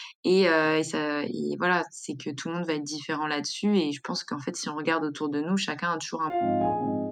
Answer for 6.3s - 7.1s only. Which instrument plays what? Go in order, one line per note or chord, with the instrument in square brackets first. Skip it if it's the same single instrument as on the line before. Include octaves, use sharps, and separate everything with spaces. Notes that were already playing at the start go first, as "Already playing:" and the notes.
Already playing: [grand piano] F4 F5
G#2 F3 C4
A#1 G#4 G#5
G#2 F3 C4